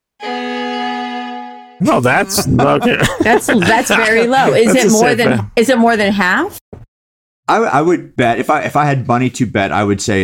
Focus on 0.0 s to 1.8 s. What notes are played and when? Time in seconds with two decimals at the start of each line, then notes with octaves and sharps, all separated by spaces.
0.21 B3 G#4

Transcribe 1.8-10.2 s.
no, that's okay. That's that's very low. Is That's it more than bet. is it more than half? I, I would bet if I if I had money to bet, I would say